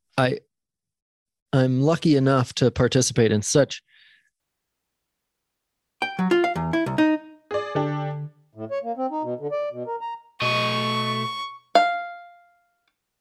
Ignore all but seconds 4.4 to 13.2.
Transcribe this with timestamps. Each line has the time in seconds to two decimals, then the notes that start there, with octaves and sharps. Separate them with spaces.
6.02 G5
6.19 F#3
6.31 F4
6.44 F5
6.56 E2
6.73 E4
6.86 C2
6.98 D#4
7.51 G#4 D5
7.75 D3 D4 G4 A4
8.55 A2
8.71 C#5
8.83 A#3
8.97 C4
9.11 D#4
9.23 B2
9.40 D3
9.52 D5
9.72 B2
9.87 A#4
10.01 A#5
10.42 B2 A3 D#5 C#6
11.75 F5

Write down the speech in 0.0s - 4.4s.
i i'm lucky enough to participate in such